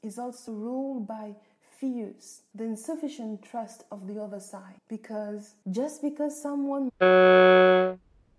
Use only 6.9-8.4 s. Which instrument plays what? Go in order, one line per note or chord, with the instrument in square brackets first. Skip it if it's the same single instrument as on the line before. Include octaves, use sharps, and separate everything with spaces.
[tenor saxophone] F#3